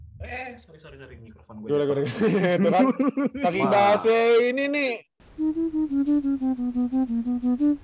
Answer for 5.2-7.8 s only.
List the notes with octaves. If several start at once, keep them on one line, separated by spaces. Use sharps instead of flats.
D#4
E4
D#4
C#4
D4
C#4
C4
B3
B3
C4
A#3
B3
B3
D4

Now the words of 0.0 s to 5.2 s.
eh sorry sorry sorry mikrofon gue. Kan. Saking Wah. bahasnya ini nih.